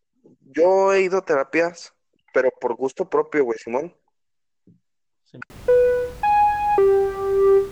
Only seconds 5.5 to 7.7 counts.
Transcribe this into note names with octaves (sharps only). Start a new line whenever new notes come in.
B4
G#5
G4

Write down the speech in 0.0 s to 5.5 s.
yo he ido a terapias, pero por gusto propio, güey, Simón. Sí.